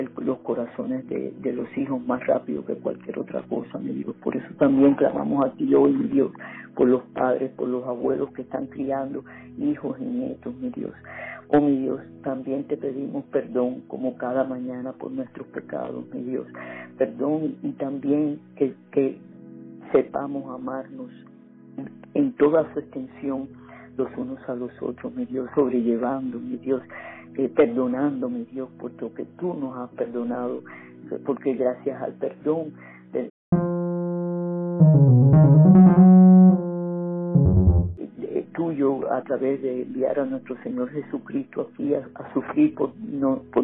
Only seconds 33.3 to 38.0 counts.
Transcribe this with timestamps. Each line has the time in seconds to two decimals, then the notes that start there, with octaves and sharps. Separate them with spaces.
33.52 F3
34.80 D#3
34.94 C#3
35.08 B2
35.22 C#3
35.33 D#3
35.44 C#3
35.54 D#3
35.65 F#3
35.75 F#3
35.86 F3
35.97 F#3
36.50 F3
37.35 C#3
37.45 F#2
37.56 F#2
37.67 F2